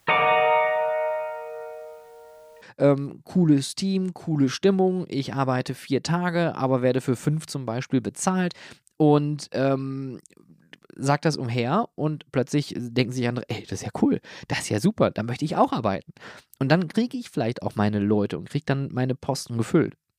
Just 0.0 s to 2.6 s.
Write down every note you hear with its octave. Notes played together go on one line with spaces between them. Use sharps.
A#4 D#5 F#5 A#5 D6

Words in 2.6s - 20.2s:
ähm, cooles Team, coole Stimmung. Ich arbeite vier Tage, aber werde für fünf zum Beispiel bezahlt und ähm, sagt das umher und plötzlich denken sich andere, ey, das ist ja cool, das ist ja super, da möchte ich auch arbeiten. Und dann kriege ich vielleicht auch meine Leute und kriege dann meine Posten gefüllt.